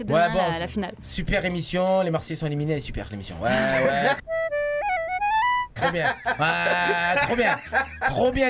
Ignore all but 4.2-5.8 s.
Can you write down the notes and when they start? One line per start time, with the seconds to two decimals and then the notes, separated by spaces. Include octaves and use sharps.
4.28 E5
4.50 D5
4.82 G#5
4.89 F#5
4.97 E5
5.08 F#5
5.20 G#5
5.31 A5
5.42 B5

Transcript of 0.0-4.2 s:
demain bon, la, c'est- la finale. Super émission, les Marseillais sont éliminés, elle est super l'émission. Ouais, ouais,